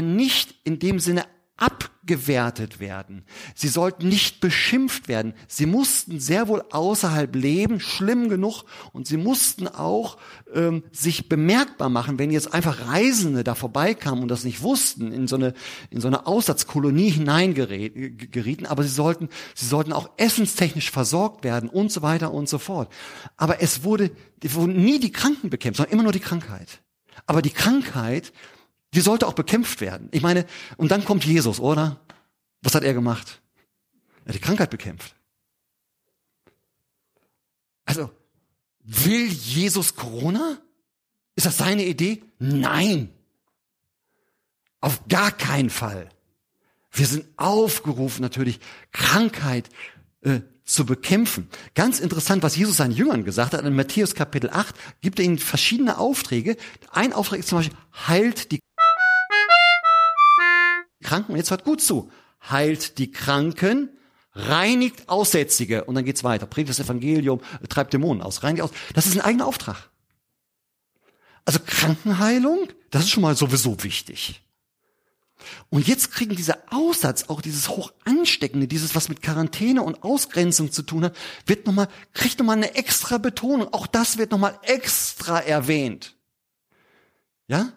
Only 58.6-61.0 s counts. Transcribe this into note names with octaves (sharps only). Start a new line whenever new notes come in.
E5
F#5
G#4
F5
E5
D6
F4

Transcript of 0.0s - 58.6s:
nicht in dem Sinne abgewertet werden. Sie sollten nicht beschimpft werden. Sie mussten sehr wohl außerhalb leben, schlimm genug, und sie mussten auch ähm, sich bemerkbar machen, wenn jetzt einfach Reisende da vorbeikamen und das nicht wussten, in so eine in so eine Aussatzkolonie hineingerieten. Aber sie sollten sie sollten auch essenstechnisch versorgt werden und so weiter und so fort. Aber es wurde, wurden nie die Kranken bekämpft, sondern immer nur die Krankheit. Aber die Krankheit die sollte auch bekämpft werden. Ich meine, und dann kommt Jesus, oder? Was hat er gemacht? Er hat die Krankheit bekämpft. Also, will Jesus Corona? Ist das seine Idee? Nein. Auf gar keinen Fall. Wir sind aufgerufen, natürlich Krankheit äh, zu bekämpfen. Ganz interessant, was Jesus seinen Jüngern gesagt hat. In Matthäus Kapitel 8 gibt er ihnen verschiedene Aufträge. Ein Auftrag ist zum Beispiel, heilt die